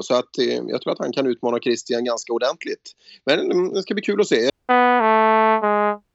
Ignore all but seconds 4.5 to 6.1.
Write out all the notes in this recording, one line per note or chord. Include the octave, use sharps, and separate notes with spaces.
B3
A3
G#3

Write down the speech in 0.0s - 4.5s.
Så att, eh, jag tror att han kan utmana Christian ganska ordentligt. Men mm, det ska bli kul att se.